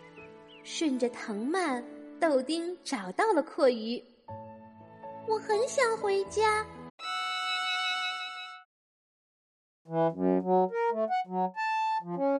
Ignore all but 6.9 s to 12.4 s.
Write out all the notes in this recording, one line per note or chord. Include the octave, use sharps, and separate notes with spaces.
F#5 E6
E3
F#2
F#3
A#4
A3
F#5
F#3
A5
F3
C#4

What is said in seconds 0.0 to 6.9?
顺着藤蔓，豆丁找到了阔鱼。我很想回家，